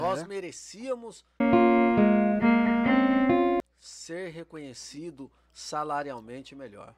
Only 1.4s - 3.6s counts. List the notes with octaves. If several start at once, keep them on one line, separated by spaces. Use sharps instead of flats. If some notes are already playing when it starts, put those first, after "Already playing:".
Already playing: A#3 C#4
F4
G#3
G#3 A#3
C4 C#4
F4